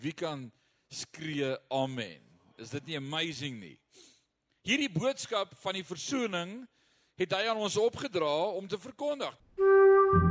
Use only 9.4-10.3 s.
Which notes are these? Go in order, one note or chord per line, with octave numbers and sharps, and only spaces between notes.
G4
F1 E2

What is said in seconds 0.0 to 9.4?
Wie kan skree amen? Is dit nie amazing nie? Hierdie boodskap van die verzoening het hy aan ons opgedra om te verkondig.